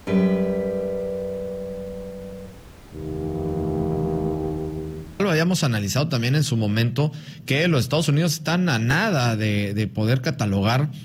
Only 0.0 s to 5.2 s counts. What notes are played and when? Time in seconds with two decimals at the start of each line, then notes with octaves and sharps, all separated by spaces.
0.07 F#2 G3 B4
2.94 F1 D#2 E3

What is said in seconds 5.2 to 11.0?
lo habíamos analizado también en su momento, que los Estados Unidos están a nada de, poder catalogar